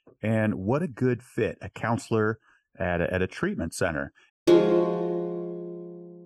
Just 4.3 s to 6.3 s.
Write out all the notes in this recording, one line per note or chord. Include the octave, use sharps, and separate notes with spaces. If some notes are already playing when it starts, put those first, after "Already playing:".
F3 G#3 F#4